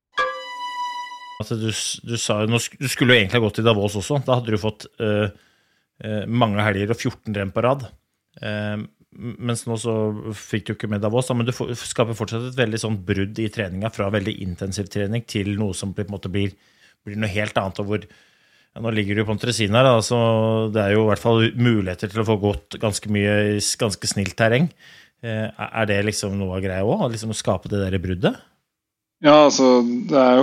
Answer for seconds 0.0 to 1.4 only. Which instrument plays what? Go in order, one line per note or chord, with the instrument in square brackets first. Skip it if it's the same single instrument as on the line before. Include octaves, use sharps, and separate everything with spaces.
[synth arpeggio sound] C5 D6 G#6 [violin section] B5